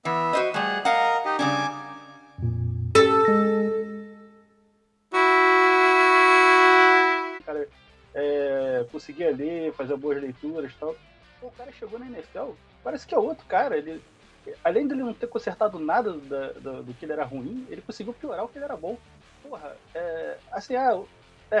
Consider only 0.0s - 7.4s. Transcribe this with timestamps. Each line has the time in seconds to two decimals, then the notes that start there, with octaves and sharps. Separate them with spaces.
0.05 E3 B3 E5
0.33 F#4 C5 D#5
0.54 G3 A3 G#4 F#5
0.85 A#4 D#5 F5 F#5 A#5
1.25 D#4 G4 D#5
1.39 C#3 G3 D4 G#5 D6
2.38 F2 A#2
2.95 C#4 G4 A4
3.25 G#3 A#6
5.14 E4 F#4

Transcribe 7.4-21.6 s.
cara. É, conseguia ler, fazer boas leituras e tal. Pô, o cara chegou na NFL, parece que é outro cara. Ele, além de ele não ter consertado nada da, da, do que ele era ruim, ele conseguiu piorar o que ele era bom porra, é, assim, ah, é,